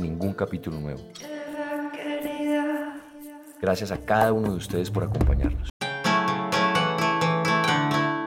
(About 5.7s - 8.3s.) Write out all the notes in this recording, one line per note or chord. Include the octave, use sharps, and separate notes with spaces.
C#3 G5
F#3 A3 C#4 E4
C#3
F#3 A3 C#4 E4
E3 F#5
A3 E4
E3
A3 E4
D3 F#5 G5
A3 E4